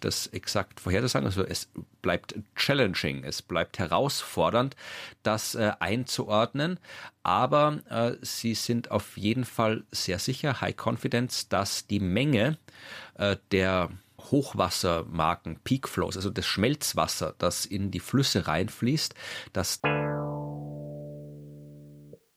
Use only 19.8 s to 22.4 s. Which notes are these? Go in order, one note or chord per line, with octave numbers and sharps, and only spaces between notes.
D2 D3 A4 B4 F5 G#5